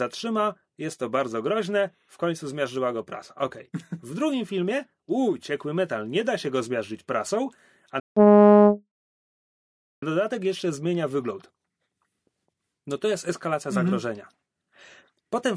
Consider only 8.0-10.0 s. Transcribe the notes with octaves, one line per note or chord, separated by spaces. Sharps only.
G#3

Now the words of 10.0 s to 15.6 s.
dodatek jeszcze zmienia wygląd. No to jest eskalacja mhm. Potem